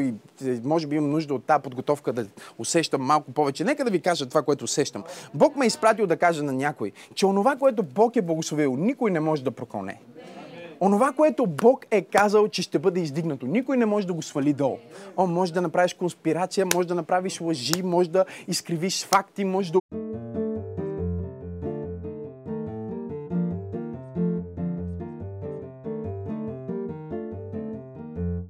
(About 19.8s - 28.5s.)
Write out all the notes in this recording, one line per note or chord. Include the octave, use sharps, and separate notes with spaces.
A3 D#4
A#2
A3 D4
G2
D#3 G3 C4 D#4
F2
C3 G3
F2
D3 A3 D4 F4
F2
D3 A3 D#4
C3
D#3 A3 D#4
A2
G3 A#3
D3
F3 A#3 D4
G2
D#3 A#3 F4
C3
F3 A3 D#4
F2
D3 F3 C4 F4
F2
D#3 A#3 F4
G2
D3 G3 C4 D#4
C3
D#3 A3 D4
G2
D3 A3 D#4
C3
G3 A#3
D#3
A3 D4 F4
G2
D3 A3 C4 D#4
C3
D#3 A#3
F2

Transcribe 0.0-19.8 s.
и е, може би имам нужда от тази подготовка да усещам малко повече. Нека да ви кажа това, което усещам. Бог ме е изпратил да кажа на някой, че онова, което Бог е благословил, никой не може да прокълне онова, което Бог е казал, че ще бъде издигнато. Никой не може да го свали долу. О, може да направиш конспирация, може да направиш лъжи, може да изкривиш факти, може да